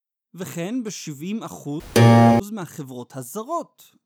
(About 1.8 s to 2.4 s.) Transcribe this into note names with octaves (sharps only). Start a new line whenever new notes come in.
A#2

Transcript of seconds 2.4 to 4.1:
מהחברות הזרות